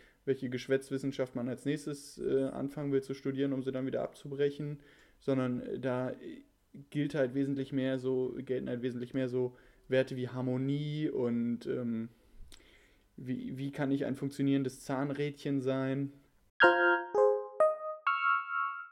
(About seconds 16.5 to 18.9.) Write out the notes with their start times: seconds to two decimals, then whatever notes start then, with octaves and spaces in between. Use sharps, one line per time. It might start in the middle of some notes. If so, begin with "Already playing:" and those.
16.60 F4 C5 A#5 F6 G6 G#6
17.15 G#4 C5
17.60 D#5
18.07 C#6 E6 F6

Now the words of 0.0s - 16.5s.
welche Geschwätzwissenschaft man als nächstes äh, anfangen will zu studieren, um sie dann wieder abzubrechen, sondern äh, da gilt halt wesentlich mehr so, gelten halt wesentlich mehr so Werte wie Harmonie und ähm, wie, wie kann ich ein funktionierendes Zahnrädchen sein